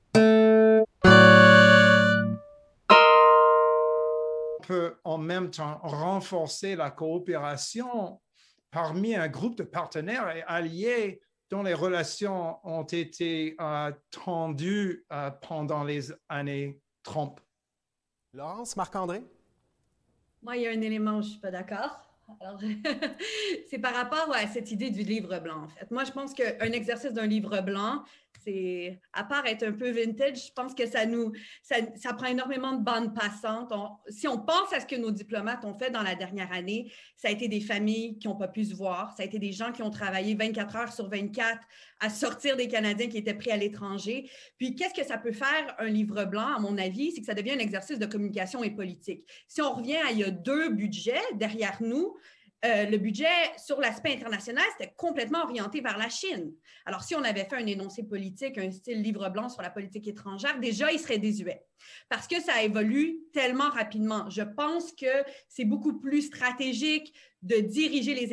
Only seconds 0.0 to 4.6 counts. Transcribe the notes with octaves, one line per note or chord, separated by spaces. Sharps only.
A3
A2 F#3 C#5 D5 F#6
A#4 D#5 C6 E6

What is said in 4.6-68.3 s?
peut en même temps renforcer la coopération parmi un groupe de partenaires et alliés dont les relations ont été euh, tendues euh, pendant les années Trump. Laurence, Marc-André? Moi, il y a un élément où je ne suis pas d'accord. Alors, c'est par rapport à cette idée du livre blanc, en fait. Moi, je pense qu'un exercice d'un livre blanc, c'est, à part être un peu vintage, je pense que ça nous, ça, prend énormément de bandes passantes. si on pense à ce que nos diplomates ont fait dans la dernière année, ça a été des familles qui n'ont pas pu se voir, ça a été des gens qui ont travaillé 24 heures sur 24 à sortir des Canadiens qui étaient pris à l'étranger. Puis, qu'est-ce que ça peut faire un livre blanc, à mon avis, c'est que ça devient un exercice de communication et politique. Si on revient à il y a deux budgets derrière nous, euh, le budget sur l'aspect international, c'était complètement orienté vers la Chine. Alors, si on avait fait un énoncé politique, un style livre blanc sur la politique étrangère, déjà, il serait désuet parce que ça évolue tellement rapidement. Je pense que c'est beaucoup plus stratégique de diriger les